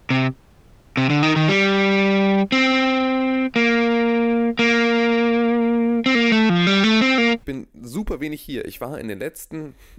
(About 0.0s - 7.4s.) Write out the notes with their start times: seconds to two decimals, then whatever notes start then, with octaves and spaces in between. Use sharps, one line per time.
0.10 C3
0.97 C3
1.10 D3
1.23 D#3
1.36 D#3
1.48 G3
2.52 C4
3.56 A#3
4.59 A#3
6.06 C4
6.15 A#3
6.32 A3
6.49 F3
6.67 G3
6.84 A3
7.01 C4
7.18 A#3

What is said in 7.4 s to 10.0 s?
bin super wenig hier. Ich war in den letzten